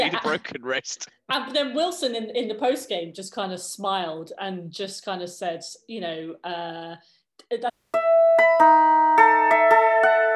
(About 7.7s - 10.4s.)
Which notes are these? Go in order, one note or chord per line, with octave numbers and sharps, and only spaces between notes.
E5
B5
D#4
A4
E5
A4
F#5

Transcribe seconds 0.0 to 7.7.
yeah, need a broken wrist. And then Wilson in, in the post game just kind of smiled and just kind of said, you know, uh, I